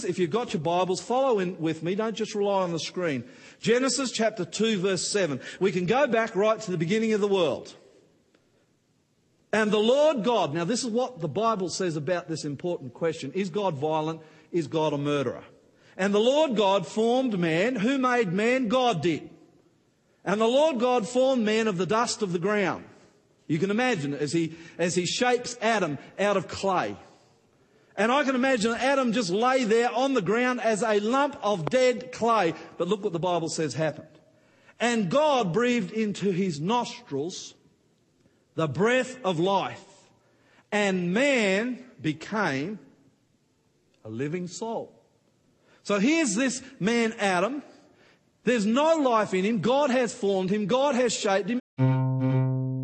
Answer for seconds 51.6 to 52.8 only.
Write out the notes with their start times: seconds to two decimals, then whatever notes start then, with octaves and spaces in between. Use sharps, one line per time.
51.79 C3
52.21 C3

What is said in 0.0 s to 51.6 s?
If you've got your Bibles, follow in with me. Don't just rely on the screen. Genesis chapter 2 verse 7. We can go back right to the beginning of the world. And the Lord God, now this is what the Bible says about this important question. Is God violent? Is God a murderer? And the Lord God formed man. Who made man? God did. And the Lord God formed man of the dust of the ground. You can imagine as he, as he shapes Adam out of clay. And I can imagine Adam just lay there on the ground as a lump of dead clay. But look what the Bible says happened. And God breathed into his nostrils the breath of life. And man became a living soul. So here's this man Adam. There's no life in him. God has formed him. God has shaped him.